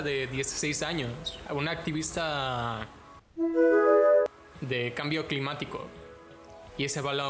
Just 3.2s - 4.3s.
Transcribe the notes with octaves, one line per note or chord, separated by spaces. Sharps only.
E4
B4
G#4
D5
B4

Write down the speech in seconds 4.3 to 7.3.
de cambio climático. Y se va la